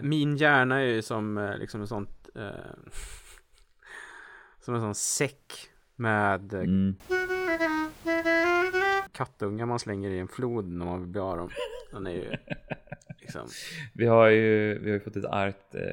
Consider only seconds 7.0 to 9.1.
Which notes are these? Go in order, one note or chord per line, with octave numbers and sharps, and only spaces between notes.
F#4
F#4
E4
E4
D#4
E4
E4
F4
F#4
F#4
G4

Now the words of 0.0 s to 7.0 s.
min hjärna är ju som liksom en sånt... Uh, som en sån säck med mm.